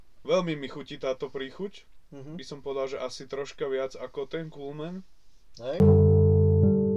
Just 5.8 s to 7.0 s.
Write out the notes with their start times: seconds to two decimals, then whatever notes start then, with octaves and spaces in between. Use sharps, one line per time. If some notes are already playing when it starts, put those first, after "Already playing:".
Already playing: F#2 D3 G3 A4
6.62 A2 G3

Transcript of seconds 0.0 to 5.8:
veľmi mi chutí táto príchuť, Uh-huh. by som povedal, že asi troška viac ako ten Coolman, Hej?